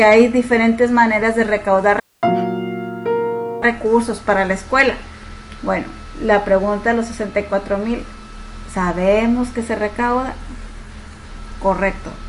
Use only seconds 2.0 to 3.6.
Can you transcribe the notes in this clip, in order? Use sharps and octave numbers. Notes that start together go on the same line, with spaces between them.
A#2 F#3 F5
A#4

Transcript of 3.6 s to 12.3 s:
recursos para la escuela. Bueno, la pregunta de los 64 mil, ¿sabemos que se recauda? Correcto,